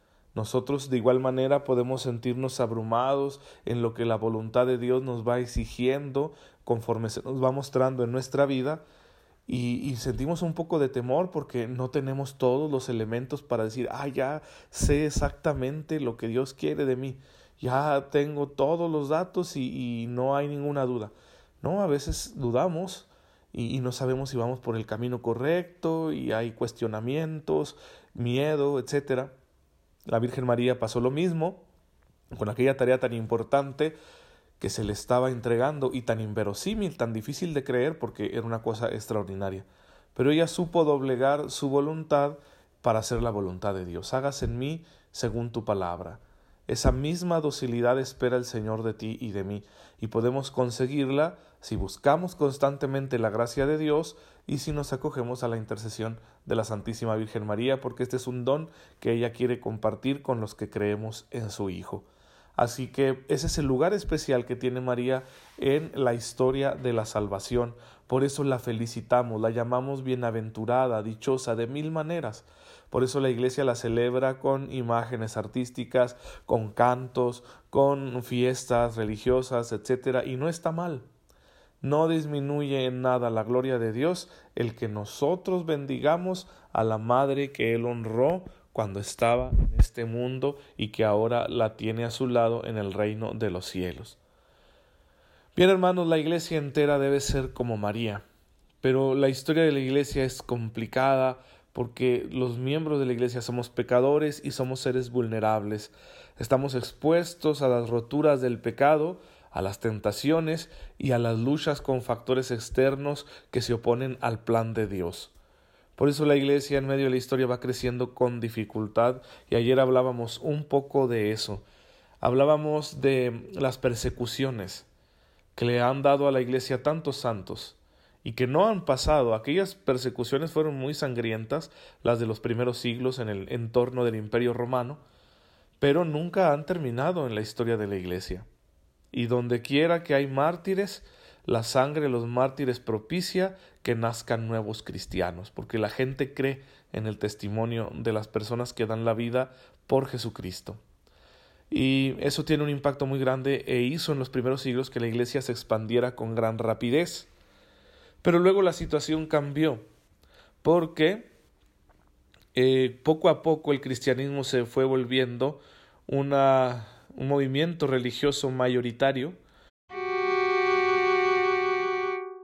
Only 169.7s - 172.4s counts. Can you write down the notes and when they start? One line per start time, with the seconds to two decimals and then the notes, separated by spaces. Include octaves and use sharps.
169.94 F#4 G4